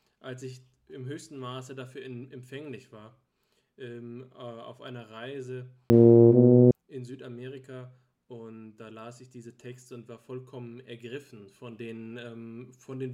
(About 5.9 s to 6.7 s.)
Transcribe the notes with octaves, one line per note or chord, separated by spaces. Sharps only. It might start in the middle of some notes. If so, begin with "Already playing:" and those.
Already playing: A#2
B2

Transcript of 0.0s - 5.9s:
als ich im höchsten Maße dafür in, empfänglich war. Ähm, äh, auf einer Reise